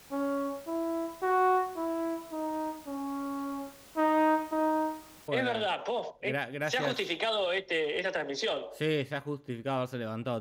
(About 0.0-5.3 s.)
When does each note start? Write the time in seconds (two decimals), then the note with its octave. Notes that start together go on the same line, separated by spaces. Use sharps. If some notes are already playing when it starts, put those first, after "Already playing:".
0.12 C#4
0.67 E4
1.23 F#4
1.77 E4
2.32 D#4
2.87 C#4
3.97 D#4
4.52 D#4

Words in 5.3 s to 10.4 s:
bueno. es verdad, po. Eh, Se ha justificado este, esta transmisión. Sí, se ha justificado haberse levantado